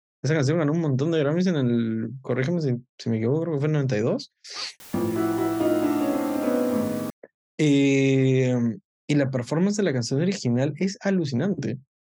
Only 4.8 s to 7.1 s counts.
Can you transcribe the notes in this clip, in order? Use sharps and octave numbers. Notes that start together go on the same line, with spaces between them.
A1 A2 F3
E4 F#4
E4 F#4
D#4 F4
D4 E4
C#4
C4 D4
C4
B3 C#4
A1 G#2 D#3